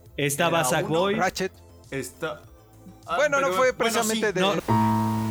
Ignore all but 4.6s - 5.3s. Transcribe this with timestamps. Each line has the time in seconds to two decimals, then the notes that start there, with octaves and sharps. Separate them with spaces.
4.68 A2 A#5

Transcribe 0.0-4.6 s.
Estaba Sackboy. Ratchet. Está. Ah, bueno, no fue precisamente bueno, sí.